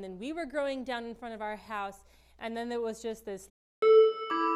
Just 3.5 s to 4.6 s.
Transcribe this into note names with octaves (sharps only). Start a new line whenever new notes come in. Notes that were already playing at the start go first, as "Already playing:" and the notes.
A4 E6
E4 D6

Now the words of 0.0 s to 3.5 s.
then we were growing down in front of our house, and then there was just this